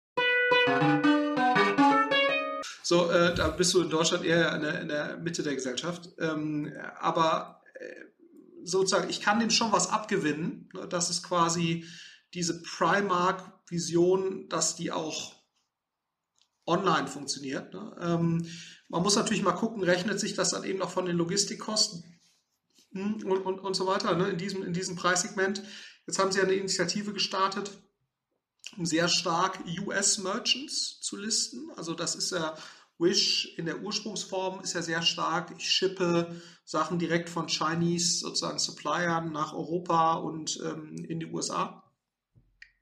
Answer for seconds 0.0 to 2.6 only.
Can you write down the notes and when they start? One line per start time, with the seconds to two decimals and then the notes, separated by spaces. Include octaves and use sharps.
0.17 B4
0.51 B4
0.67 C3
0.81 D3
1.04 D4
1.37 B3
1.55 G3
1.78 C#4
1.91 A4
2.11 C#5
2.29 D#5